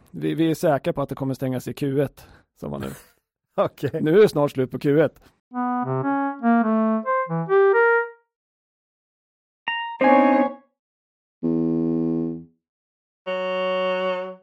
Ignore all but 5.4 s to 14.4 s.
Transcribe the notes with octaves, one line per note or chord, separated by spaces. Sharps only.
B3
C3
C#4
A#3
A3
C5
E3
G4
A#4
A#5
B3 C4 D4 D#4 C5 C#5 G#5
E2
F#3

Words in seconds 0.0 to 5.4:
vi, vi är säkra på att det kommer stängas i Q1. Sa man nu. Okej. nu är det snart slut på Q1.